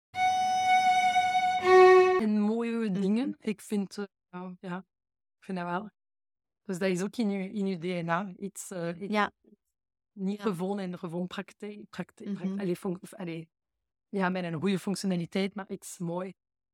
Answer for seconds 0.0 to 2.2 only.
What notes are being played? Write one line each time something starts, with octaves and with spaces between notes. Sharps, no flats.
F#5
F#4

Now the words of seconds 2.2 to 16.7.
en mooie Mhm. dingen. Ik vind, eh, ja, ik vind dat wel. Dus dat is ook in uw, in DNA. Iets, eh, iets ja, niet Ja. gewoon en gewoon praktijk. praktijk, praktijk- allee, fun- of, allee, ja, met een goede functionaliteit, maar iets mooi.